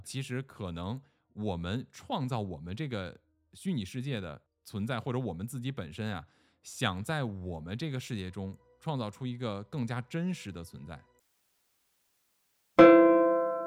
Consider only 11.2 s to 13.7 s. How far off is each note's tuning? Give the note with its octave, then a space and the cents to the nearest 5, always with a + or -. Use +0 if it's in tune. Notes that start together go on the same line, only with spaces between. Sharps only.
E4 +25 C5 -20